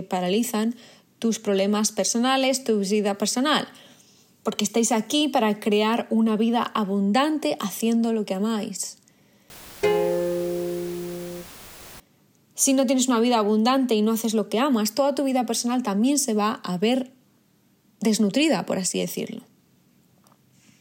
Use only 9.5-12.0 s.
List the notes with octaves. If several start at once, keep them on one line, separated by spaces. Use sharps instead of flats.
F3 G#4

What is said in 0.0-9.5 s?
paralizan tus problemas personales, tu vida personal, porque estáis aquí para crear una vida abundante haciendo lo que amáis.